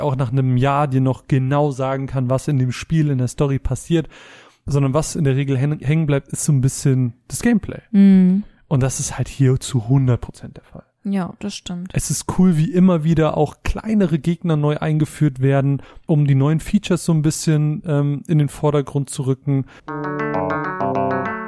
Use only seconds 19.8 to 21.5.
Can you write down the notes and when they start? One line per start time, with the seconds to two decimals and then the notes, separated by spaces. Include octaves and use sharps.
19.88 D3 D#3
20.04 F#3
20.19 A3
20.34 F#2
20.50 D#3
20.64 F#3
20.80 G2 C3
20.95 G2
21.11 F#3
21.25 A3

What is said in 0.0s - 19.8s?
auch nach einem Jahr dir noch genau sagen kann, was in dem Spiel, in der Story passiert, sondern was in der Regel hängen hängen bleibt, ist so ein bisschen das Gameplay. Mhm. Und das ist halt hier zu 100% der Fall. Ja, das stimmt. Es ist cool, wie immer wieder auch kleinere Gegner neu eingeführt werden, um die neuen Features so ein bisschen ähm, in den Vordergrund zu rücken.